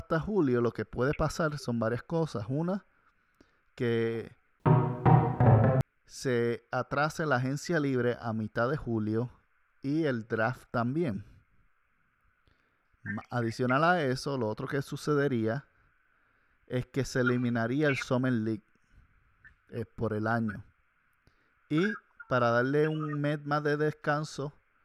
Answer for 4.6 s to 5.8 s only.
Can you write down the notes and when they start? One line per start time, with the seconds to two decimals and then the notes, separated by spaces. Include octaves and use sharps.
4.66 B2 D#3
5.06 B2 D#3
5.40 B2
5.46 A2 C3
5.64 C3